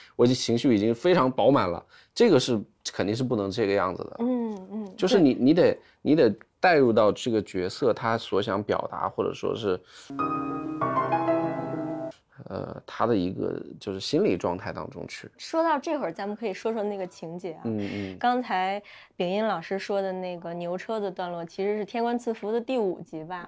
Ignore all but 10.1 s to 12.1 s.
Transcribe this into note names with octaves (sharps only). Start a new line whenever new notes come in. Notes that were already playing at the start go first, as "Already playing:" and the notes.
Already playing: C#3
D#2 D#6
C#3
D#3
D#3
C2 C#6
C3 C6
E3 G#5
E3 E5
C#2
C3
D#3
D#3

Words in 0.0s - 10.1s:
我已经情绪已经非常饱满了，这个是肯定是不能这个样子的。嗯嗯，就是你你得你得带入到这个角色他所想表达，或者说是，